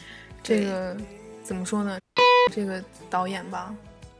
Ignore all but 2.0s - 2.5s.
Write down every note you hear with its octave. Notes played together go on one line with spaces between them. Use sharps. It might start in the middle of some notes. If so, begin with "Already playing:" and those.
B4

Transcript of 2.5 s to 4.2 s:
这个导演吧，